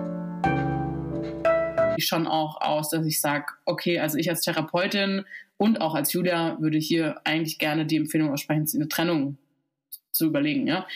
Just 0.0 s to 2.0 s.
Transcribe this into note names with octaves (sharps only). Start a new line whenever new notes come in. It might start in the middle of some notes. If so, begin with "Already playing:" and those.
Already playing: F3 A3 D4 A4 C#5
C#2 C#3 E3 A3 C#4 G5
E3 A3 E4 A4 D5
E5
A#2 G3 D4 E5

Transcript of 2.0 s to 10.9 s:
ich schon auch aus, dass ich sage, okay, also ich als Therapeutin und auch als Julia würde hier eigentlich gerne die Empfehlung aussprechen, eine Trennung zu überlegen, ja.